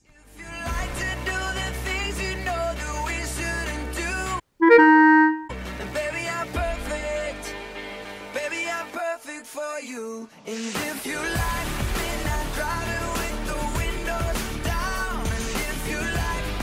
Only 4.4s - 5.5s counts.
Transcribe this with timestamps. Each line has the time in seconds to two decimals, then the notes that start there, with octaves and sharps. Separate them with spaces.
4.62 E4
4.70 A#4
4.78 D#4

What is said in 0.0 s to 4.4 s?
If you like to do the things you know that we shouldn't do,